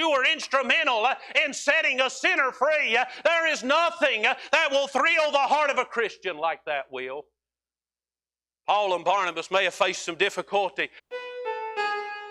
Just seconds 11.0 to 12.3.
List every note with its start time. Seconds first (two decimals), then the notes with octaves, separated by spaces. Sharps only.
11.12 B4
11.45 A4
11.77 G#4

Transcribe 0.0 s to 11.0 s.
you were instrumental in setting a sinner free. There is nothing that will thrill the heart of a Christian like that, will. Paul and Barnabas may have faced some difficulty.